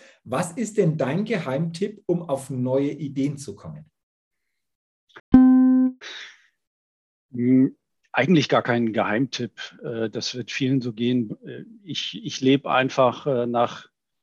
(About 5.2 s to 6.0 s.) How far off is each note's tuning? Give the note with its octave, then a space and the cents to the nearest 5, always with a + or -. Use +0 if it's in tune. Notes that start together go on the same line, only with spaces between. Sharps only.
C4 -30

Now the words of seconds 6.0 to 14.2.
Hm, eigentlich gar kein Geheimtipp. Äh, das wird vielen so gehen. Äh, ich, ich lebe einfach äh, nach